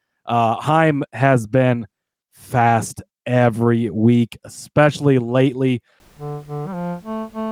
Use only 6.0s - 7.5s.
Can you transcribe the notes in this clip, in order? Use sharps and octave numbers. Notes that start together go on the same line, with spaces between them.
D3
D3
G3
F3
A3
A3